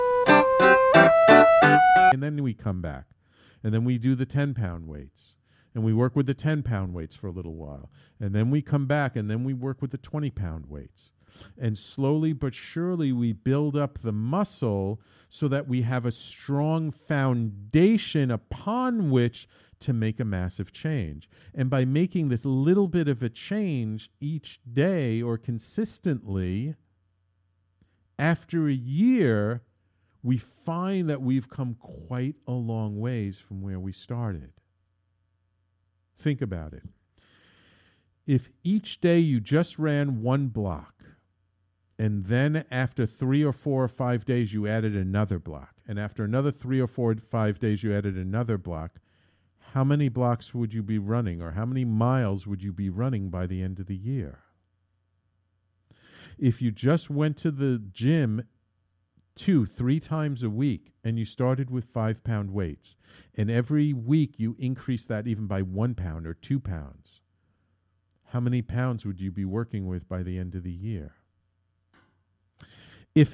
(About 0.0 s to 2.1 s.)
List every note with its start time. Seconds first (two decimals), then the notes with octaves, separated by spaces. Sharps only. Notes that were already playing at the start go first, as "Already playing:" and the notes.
Already playing: B4
0.26 C3 G3 D4 C5
0.60 F#3 C4 G4
0.93 F#2 E3 G3 C4 E5
1.28 B2 A3 D4 F#4
1.62 D3 G3 B3 F#5
1.96 F#3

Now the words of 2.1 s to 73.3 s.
and then we come back. And then we do the 10 pound weights. And we work with the 10 pound weights for a little while. And then we come back and then we work with the 20 pound weights. And slowly but surely, we build up the muscle so that we have a strong foundation upon which to make a massive change. And by making this little bit of a change each day or consistently, after a year, we find that we've come quite a long ways from where we started. Think about it. If each day you just ran one block, and then after three or four or five days you added another block. And after another three or four or five days you added another block. How many blocks would you be running or how many miles would you be running by the end of the year? If you just went to the gym two three times a week and you started with five pound weights and every week you increase that even by one pound or two pounds how many pounds would you be working with by the end of the year if